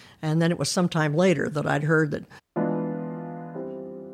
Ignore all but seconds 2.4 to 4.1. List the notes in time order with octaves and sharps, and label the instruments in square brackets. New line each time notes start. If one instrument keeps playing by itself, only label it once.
[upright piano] E3 G#3 B3 D4 F4
G3 C4 E4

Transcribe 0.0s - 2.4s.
And then it was sometime later that I'd heard that